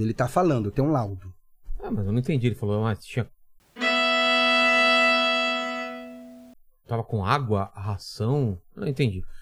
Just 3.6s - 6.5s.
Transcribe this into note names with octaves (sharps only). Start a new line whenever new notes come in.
B3 E5